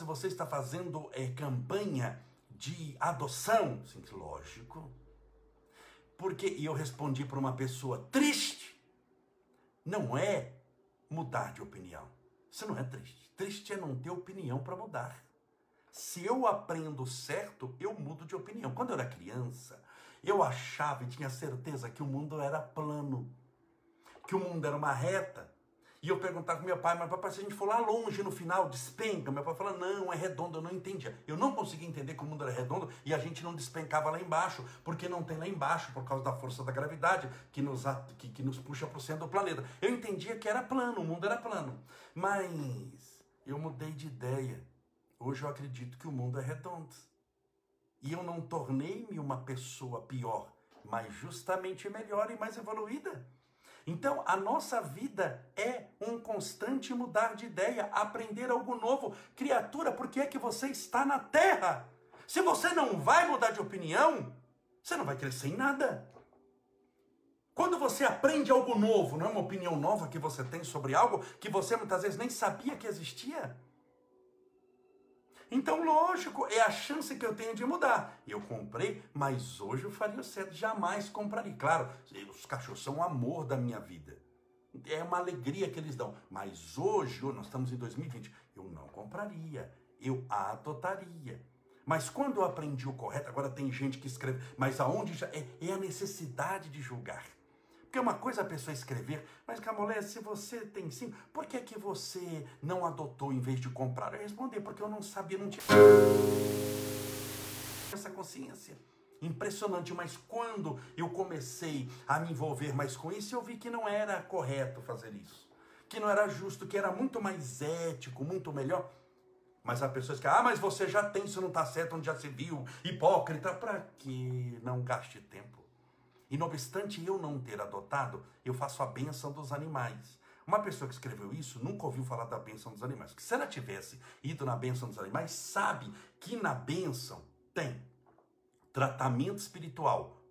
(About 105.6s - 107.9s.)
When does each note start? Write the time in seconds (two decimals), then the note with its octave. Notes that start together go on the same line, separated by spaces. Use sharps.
105.69 G#2 C3 G#3 C5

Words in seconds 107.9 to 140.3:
essa consciência. Impressionante, mas quando eu comecei a me envolver mais com isso, eu vi que não era correto fazer isso. Que não era justo, que era muito mais ético, muito melhor. Mas a pessoa diz que, ah, mas você já tem, isso não está certo, onde já se viu, hipócrita. Para que não gaste tempo? E não obstante eu não ter adotado, eu faço a bênção dos animais. Uma pessoa que escreveu isso nunca ouviu falar da bênção dos animais. Porque se ela tivesse ido na bênção dos animais, sabe que na bênção tem tratamento espiritual